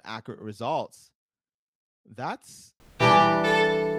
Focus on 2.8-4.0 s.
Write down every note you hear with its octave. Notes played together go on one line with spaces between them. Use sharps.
E3 G3 D4 G4
A4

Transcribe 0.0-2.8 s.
accurate results that's